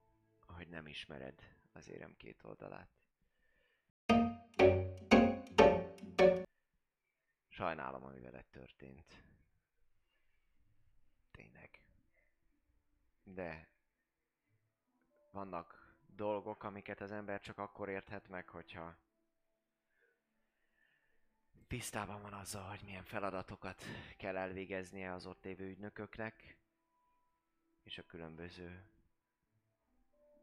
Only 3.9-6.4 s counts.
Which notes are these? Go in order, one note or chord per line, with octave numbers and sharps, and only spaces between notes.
A#3 D#4
F#2 F#3 G3
G#3 A#3 C4 C#4 F#4 C#5
F3 G3 C#4 F#4 G4 A4
F#3 F#4 D5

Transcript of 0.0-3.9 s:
ahogy nem ismered az érem két oldalát.